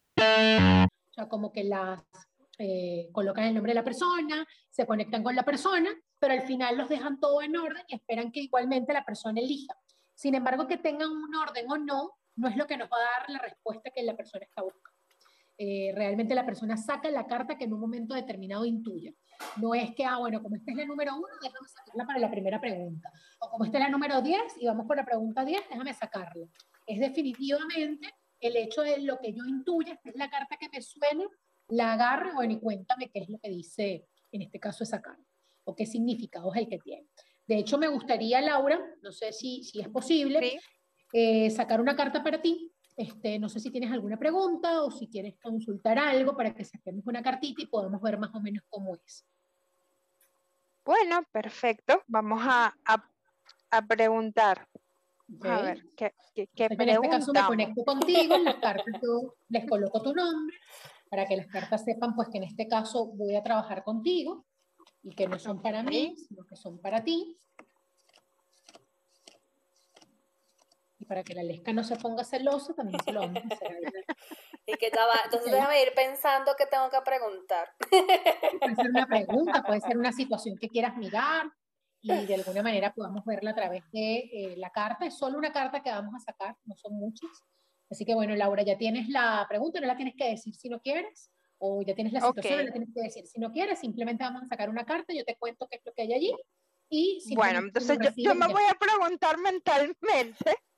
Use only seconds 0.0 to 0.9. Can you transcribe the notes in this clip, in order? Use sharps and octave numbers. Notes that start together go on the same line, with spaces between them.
A4 E5
F#2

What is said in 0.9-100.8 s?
o sea, como que las eh, colocan el nombre de la persona, se conectan con la persona, pero al final los dejan todo en orden y esperan que igualmente la persona elija. Sin embargo, que tengan un orden o no, no es lo que nos va a dar la respuesta que la persona está buscando. Eh, realmente la persona saca la carta que en un momento determinado intuya. No es que, ah, bueno, como esta es la número uno, déjame sacarla para la primera pregunta. O como esta es la número 10 y vamos por la pregunta 10, déjame sacarla. Es definitivamente el hecho de lo que yo intuya, esta es la carta que me suene, la agarre, bueno, y cuéntame qué es lo que dice, en este caso, esa carta, o qué significado es el que tiene. De hecho, me gustaría, Laura, no sé si, si es posible, eh, sacar una carta para ti. Este, no sé si tienes alguna pregunta o si quieres consultar algo para que saquemos una cartita y podamos ver más o menos cómo es. Bueno, perfecto. Vamos a, a, preguntar. A ver, ¿qué, qué, qué En este caso me conecto contigo, en las cartas yo les coloco tu nombre para que las cartas sepan pues que en este caso voy a trabajar contigo y que no son para mí, sino que son para ti. Y para que la lesca no se ponga celosa, también se lo vamos a hacer Y que entonces déjame ir pensando que tengo que preguntar. Puede ser una pregunta, puede ser una situación que quieras mirar y de alguna manera podamos verla a través de eh, la carta. Es solo una carta que vamos a sacar, no son muchas. Así que bueno, Laura, ya tienes la pregunta, no la tienes que decir si no quieres, o ya tienes la situación, la tienes que decir si no quieres, simplemente vamos a sacar una carta, yo te cuento qué es lo que hay allí. Y bueno, entonces yo me voy a preguntar mentalmente